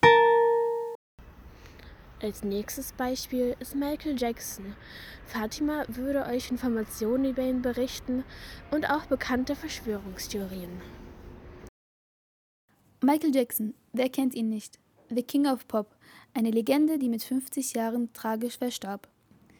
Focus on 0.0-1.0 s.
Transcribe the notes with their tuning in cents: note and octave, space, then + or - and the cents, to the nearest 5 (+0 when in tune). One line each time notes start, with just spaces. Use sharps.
A#4 +0 A5 +0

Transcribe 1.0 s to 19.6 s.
Als nächstes Beispiel ist Michael Jackson. Fatima würde euch Informationen über ihn berichten und auch bekannte Verschwörungstheorien. Michael Jackson, wer kennt ihn nicht? The King of Pop, eine Legende, die mit 50 Jahren tragisch verstarb.